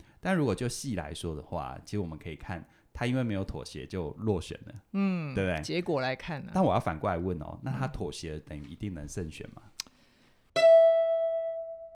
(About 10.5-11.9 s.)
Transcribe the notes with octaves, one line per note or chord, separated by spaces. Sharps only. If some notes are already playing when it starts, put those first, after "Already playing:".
E5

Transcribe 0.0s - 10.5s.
但如果就戏来说的话，其实我们可以看他因为没有妥协就落选了，嗯，对不对？结果来看呢？但我要反过来问哦，那他妥协等于一定能胜选吗？